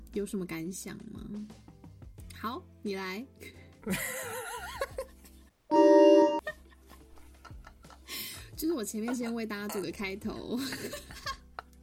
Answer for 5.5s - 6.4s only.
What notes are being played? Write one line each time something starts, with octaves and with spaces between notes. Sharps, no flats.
D#4 E4 G4 D5 A#5